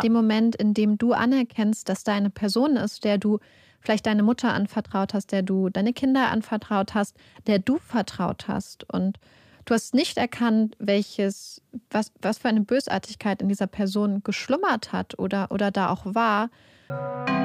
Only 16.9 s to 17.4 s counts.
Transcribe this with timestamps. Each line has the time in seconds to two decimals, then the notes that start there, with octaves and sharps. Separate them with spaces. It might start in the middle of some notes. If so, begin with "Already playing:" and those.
Already playing: C#3 B3
17.27 E3 G3 C4